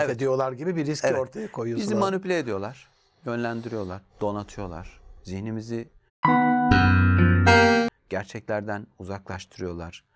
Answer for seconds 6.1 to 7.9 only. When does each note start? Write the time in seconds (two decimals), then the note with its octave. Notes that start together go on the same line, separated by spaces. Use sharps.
6.25 D#3 B3 F#5 B5
6.71 F#2
7.19 F3
7.47 A#3 G4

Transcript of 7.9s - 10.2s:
gerçeklerden uzaklaştırıyorlar.